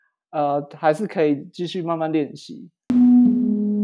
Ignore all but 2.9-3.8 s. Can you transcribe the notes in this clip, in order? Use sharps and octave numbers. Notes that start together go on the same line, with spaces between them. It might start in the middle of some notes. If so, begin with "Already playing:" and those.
Already playing: B3
G#3